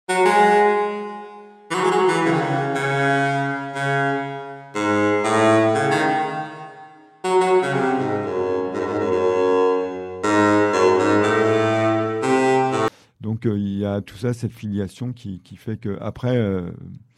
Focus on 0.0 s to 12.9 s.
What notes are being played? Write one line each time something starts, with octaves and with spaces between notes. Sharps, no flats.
F#3
G#3
E3
F#3
G#3
F#3
E3
C#3
D#3
C#3
C#3
C#3
G#2
A2
C#3
D#3
F#3
F#3
C#3
C3
G#2
F#2
G#2
F#2
G#2
F#2
F#2
G#2
F#2
G#2
A2
C3
A2